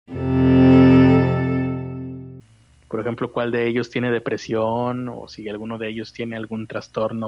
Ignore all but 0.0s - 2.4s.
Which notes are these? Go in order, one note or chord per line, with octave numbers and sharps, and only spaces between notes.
F2 C3 A4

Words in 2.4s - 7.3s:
por ejemplo, cuál de ellos tiene depresión o si alguno de ellos tiene algún trastorno